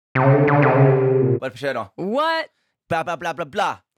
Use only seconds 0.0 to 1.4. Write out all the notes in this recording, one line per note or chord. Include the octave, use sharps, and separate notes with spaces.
C3
C#3
D3
D3
C3
C#3
C3
A#2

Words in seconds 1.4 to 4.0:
Bare kjør nå. What? Bla, bla, bla, bla, bla.